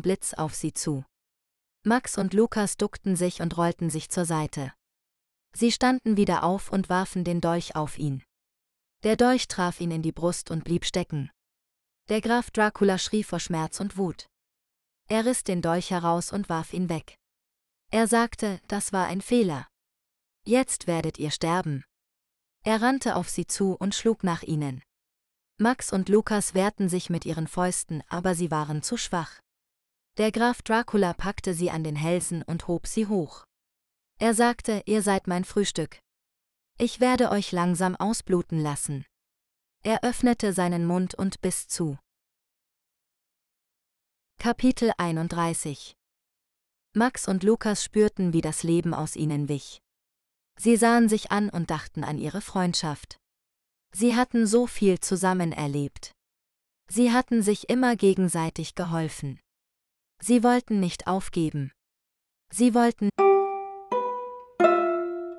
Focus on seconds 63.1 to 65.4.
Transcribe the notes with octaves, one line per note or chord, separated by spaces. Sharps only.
G4
B4
F4 E5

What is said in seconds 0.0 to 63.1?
Blitz auf sie zu. Max und Lukas duckten sich und rollten sich zur Seite. Sie standen wieder auf und warfen den Dolch auf ihn. Der Dolch traf ihn in die Brust und blieb stecken. Der Graf Dracula schrie vor Schmerz und Wut. Er riss den Dolch heraus und warf ihn weg. Er sagte, das war ein Fehler. Jetzt werdet ihr sterben. Er rannte auf sie zu und schlug nach ihnen. Max und Lukas wehrten sich mit ihren Fäusten, aber sie waren zu schwach. Der Graf Dracula packte sie an den Hälsen und hob sie hoch. Er sagte, ihr seid mein Frühstück. Ich werde euch langsam ausbluten lassen. Er öffnete seinen Mund und biss zu. Kapitel 31 Max und Lukas spürten, wie das Leben aus ihnen wich. Sie sahen sich an und dachten an ihre Freundschaft. Sie hatten so viel zusammen erlebt. Sie hatten sich immer gegenseitig geholfen. Sie wollten nicht aufgeben. Sie wollten